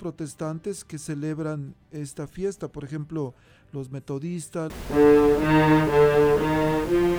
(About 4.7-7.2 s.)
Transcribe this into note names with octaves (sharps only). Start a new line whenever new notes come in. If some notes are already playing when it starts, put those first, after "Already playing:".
D3
D#3
D3
D#3
F3